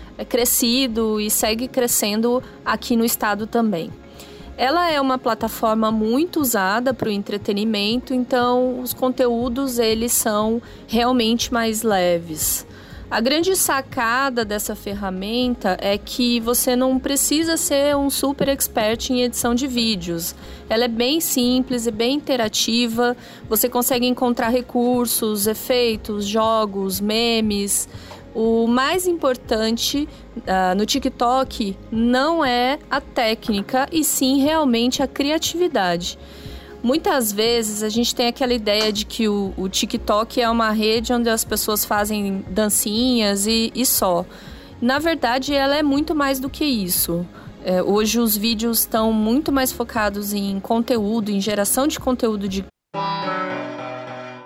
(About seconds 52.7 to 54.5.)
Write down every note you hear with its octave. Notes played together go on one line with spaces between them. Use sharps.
E3 G3
D3 F#3
B2
B2
B2